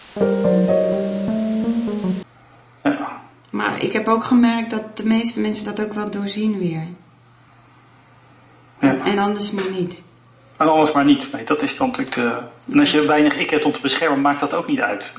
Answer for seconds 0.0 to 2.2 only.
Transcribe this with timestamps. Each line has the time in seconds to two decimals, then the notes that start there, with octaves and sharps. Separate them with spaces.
0.16 G#3
0.21 G3 A#4 C5
0.44 F#3 C5 D5
0.68 F#3 C#5 D#5
0.92 G3
1.28 A3
1.64 A#3
1.87 G#3
2.04 F#3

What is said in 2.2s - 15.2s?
ja. Maar ik heb ook gemerkt dat de meeste mensen dat ook wel doorzien weer. Ja. En anders maar niet. En anders maar niet. Nee, dat is dan natuurlijk de... En als je weinig ik hebt om te beschermen, maakt dat ook niet uit.